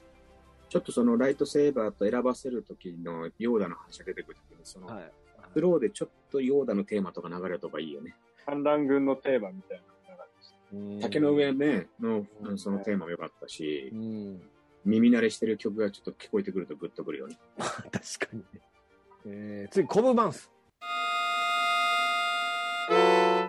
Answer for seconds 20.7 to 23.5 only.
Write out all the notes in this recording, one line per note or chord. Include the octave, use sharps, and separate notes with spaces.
F5 D#6
F#3 F4 A4 B4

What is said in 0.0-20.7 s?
ちょっとそのライトセーバーと選ばせる時のヨーダの話が出てくる時に、その、はい。スローでちょっとヨーダのテーマとか流れるとかいいよね。反乱軍のテーマみたいなのが流れて竹の上ね、のうんそのテーマも良かったしう、ん。耳慣れしてる曲がちょっと聞こえてくるとグッとくるよね。確かにね。えー、次、コブ・バンス